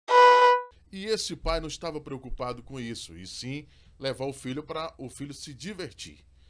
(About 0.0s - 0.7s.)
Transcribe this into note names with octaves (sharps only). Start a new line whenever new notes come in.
B4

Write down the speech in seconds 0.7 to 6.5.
E esse pai não estava preocupado com isso, e sim levar o filho para o filho se divertir.